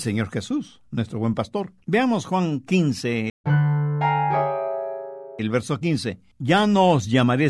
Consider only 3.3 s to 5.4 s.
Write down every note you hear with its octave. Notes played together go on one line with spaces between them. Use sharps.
D3 A4 C5 B5 F#6
F5 G5 G#5 A#5 C7
G4 G#4 C#5 E5